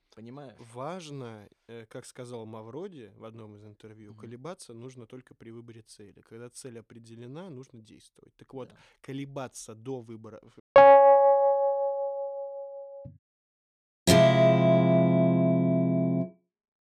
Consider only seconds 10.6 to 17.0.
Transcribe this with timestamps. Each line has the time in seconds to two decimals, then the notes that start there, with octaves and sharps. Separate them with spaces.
10.76 C#5 G#5
14.07 C3 F3 G#3 E4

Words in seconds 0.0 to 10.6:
Понимаешь? Важно, э, как сказал Мавроди в одном из интервью, Мгм. колебаться нужно только при выборе цели. Когда цель определена, нужно действовать. Так вот, Да. колебаться до выбора,